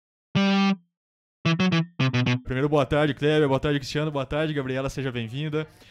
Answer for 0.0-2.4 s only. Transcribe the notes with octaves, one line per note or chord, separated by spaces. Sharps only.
G3
E3
F#3
E3
C3
B2
B2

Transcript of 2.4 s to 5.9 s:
Primeiro, boa tarde, Kleber. Boa tarde, Cristiano. Boa tarde, Gabriela. Seja bem-vinda.